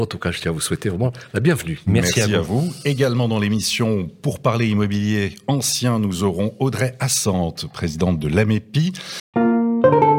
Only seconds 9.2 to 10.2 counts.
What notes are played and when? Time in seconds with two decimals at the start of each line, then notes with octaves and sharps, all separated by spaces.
9.36 A#3 F4
9.84 D3 C5
9.92 A#4
10.02 A4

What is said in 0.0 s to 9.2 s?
En tout cas, je tiens à vous souhaiter vraiment la bienvenue. Merci, à vous. Également dans l'émission, pour parler immobilier ancien, nous aurons Audrey Assante, présidente de l'AMEPI.